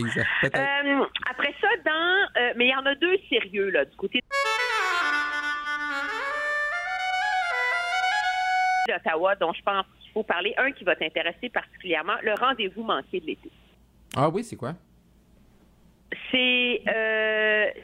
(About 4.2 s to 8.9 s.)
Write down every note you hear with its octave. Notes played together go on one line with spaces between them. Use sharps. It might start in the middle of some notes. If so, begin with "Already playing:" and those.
C#5
A4
B4
A4
F#4
F4
D4
D4
D4
D4
D4
D4
C#4
D4
G#4
A4
C#5
D5
F5
F#5
F#5
F#5
G#5
F#5
F5
B4
F5
F#5
F#5
G#5
F#5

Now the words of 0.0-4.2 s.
Exact. Euh, après ça, dans, euh, mais il y en a deux sérieux là, du côté